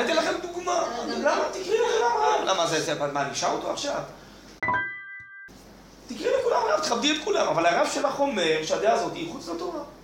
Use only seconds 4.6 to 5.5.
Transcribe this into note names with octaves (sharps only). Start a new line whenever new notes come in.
B6
B5
G6